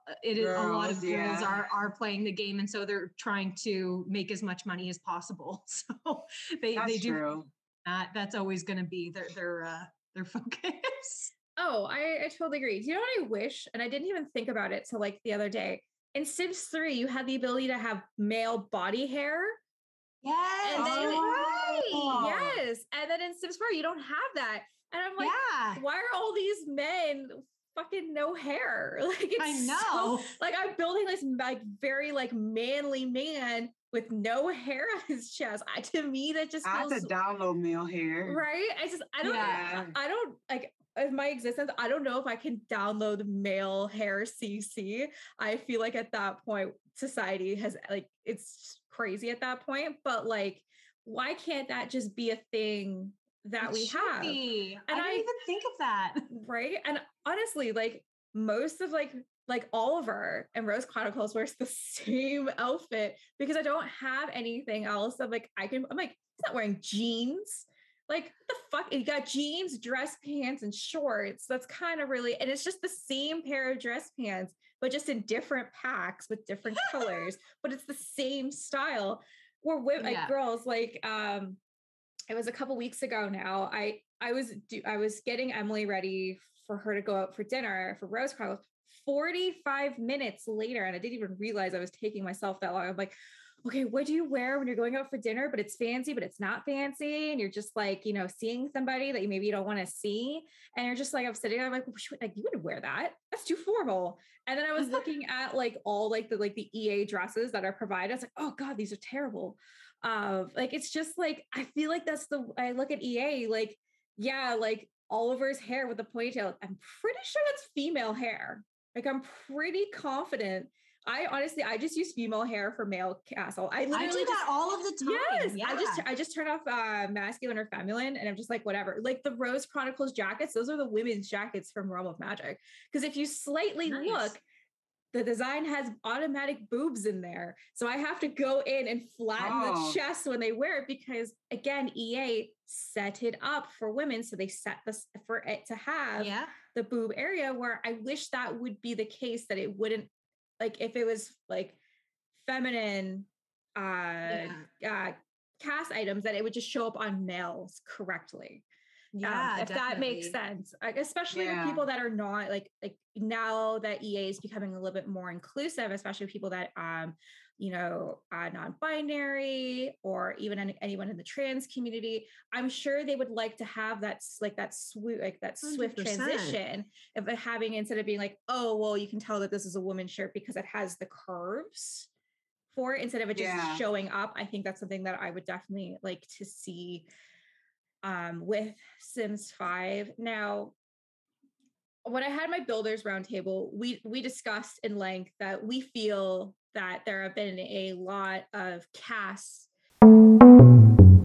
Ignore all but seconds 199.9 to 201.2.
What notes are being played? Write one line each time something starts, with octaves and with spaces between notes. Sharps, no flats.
A3
B3
B2
A2
F#2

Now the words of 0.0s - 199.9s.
it is girls, a lot of girls are are playing the game and so they're trying to make as much money as possible so they that's they do true. that that's always going to be their their uh their focus Oh, I, I totally agree. Do you know what I wish? And I didn't even think about it till like the other day. In Sims 3, you had the ability to have male body hair. Yes. And then, oh. Yes. And then in Sims 4, you don't have that. And I'm like, yeah. why are all these men fucking no hair? Like it's I know. So, like I'm building this like very like manly man with no hair on his chest. I, to me, that just I have to download male hair. Right. I just I don't yeah. I, I don't like of my existence, I don't know if I can download male hair CC. I feel like at that point, society has like it's crazy at that point. But like, why can't that just be a thing that it we have? Be. And I didn't I, even think of that. Right. And honestly, like most of like like Oliver and Rose Chronicles wears the same outfit because I don't have anything else. I'm like, I can, I'm like, he's not wearing jeans. Like the fuck? You got jeans, dress pants, and shorts. That's kind of really, and it's just the same pair of dress pants, but just in different packs with different colors. But it's the same style. Where women, yeah. like girls, like um, it was a couple weeks ago now. I I was do, I was getting Emily ready for her to go out for dinner for Rose. 45 minutes later, and I didn't even realize I was taking myself that long. I'm like, okay, what do you wear when you're going out for dinner, but it's fancy, but it's not fancy? And you're just like, you know, seeing somebody that you maybe you don't want to see. And you're just like, I'm sitting there, I'm like, like, you wouldn't wear that. That's too formal. And then I was looking at like all like the like the EA dresses that are provided. I was like, oh God, these are terrible. Um, like it's just like I feel like that's the I look at EA, like, yeah, like Oliver's hair with the ponytail. I'm pretty sure that's female hair. Like I'm pretty confident I honestly, I just use female hair for male castle. I literally I do just, that all of the time. Yes, yeah. I just I just turn off uh, masculine or feminine, and I'm just like whatever. Like the Rose Chronicles jackets, those are the women's jackets from Realm of Magic. Because if you slightly nice. look, the design has automatic boobs in there. So I have to go in and flatten oh. the chest when they wear it because again, EA set it up for women. So they set this for it to have yeah. the boob area where I wish that would be the case that it wouldn't like if it was like feminine uh, yeah. uh cast items that it would just show up on males correctly. Yeah, um, if definitely. that makes sense, like, especially yeah. people that are not like like now that EA is becoming a little bit more inclusive, especially people that um you know uh, non-binary or even any, anyone in the trans community. I'm sure they would like to have that like that swift like that swift 100%. transition of having instead of being like oh well you can tell that this is a woman's shirt because it has the curves for it instead of it just yeah. showing up. I think that's something that I would definitely like to see um, with Sims 5. Now, when I had my builders roundtable, we we discussed in length that we feel that there have been a lot of casts,